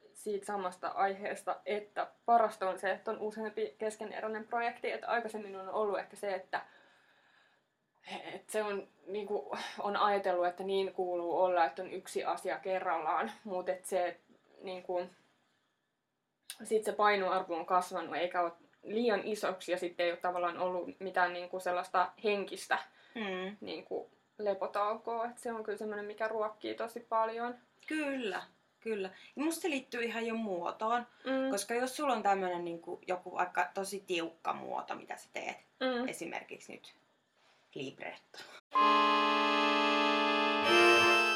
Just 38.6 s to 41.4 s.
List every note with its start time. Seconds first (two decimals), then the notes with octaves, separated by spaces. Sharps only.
38.75 A3 D4 G#4 C6
40.65 F4 A#4 D5 E6 G6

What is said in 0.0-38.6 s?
siitä samasta aiheesta, että parasta on se, että on useampi keskeneräinen projekti. Että aikaisemmin on ollut ehkä se, että et se on, niin kuin, on ajatellut, että niin kuuluu olla, että on yksi asia kerrallaan, mutta se, niin kuin, sit se painoarvo on kasvanut eikä ole liian isoksi ja sitten ei ole tavallaan ollut mitään niin kuin sellaista henkistä Mm. niin kuin lepotaukoa. Et se on kyllä semmoinen, mikä ruokkii tosi paljon. Kyllä, kyllä. Ja musta se liittyy ihan jo muotoon, Mm. koska jos sulla on tämmöinen niin joku vaikka tosi tiukka muoto, mitä sä teet, Mm. esimerkiksi nyt libretto